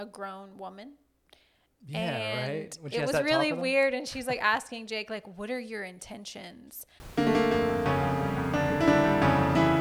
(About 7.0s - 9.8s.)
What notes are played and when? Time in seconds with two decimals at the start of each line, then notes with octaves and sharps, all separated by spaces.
7.17 D3 A#3
7.27 A3
7.35 D3 A#3
7.51 F2 A#3
7.69 F2
7.86 F2 C#3 C#4
8.02 F2
8.20 G3
8.36 F2
8.54 D3 D4
8.70 D3
8.81 E4
8.87 D3 G3 D4
9.05 G3
9.21 F2 C#3 C#4
9.38 F2
9.55 F2 E3 E4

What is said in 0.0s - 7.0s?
grown woman. Yeah, and right. It was really weird and she's like asking jake like what are your intentions?